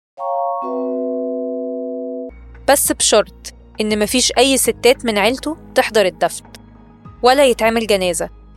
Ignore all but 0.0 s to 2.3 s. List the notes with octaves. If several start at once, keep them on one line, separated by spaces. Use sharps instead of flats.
C#5 F5 G5 A#5 C#6
C4 F#4 B4 E5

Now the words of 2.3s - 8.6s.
بس بشرط إن مفيش أي ستات من عيلته تحضر الدفن ولا يتعمل جنازة